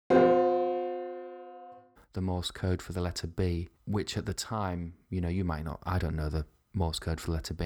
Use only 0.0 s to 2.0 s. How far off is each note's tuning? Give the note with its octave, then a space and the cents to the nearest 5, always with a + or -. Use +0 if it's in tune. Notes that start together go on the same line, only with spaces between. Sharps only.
C4 -45 F4 +45 C5 +0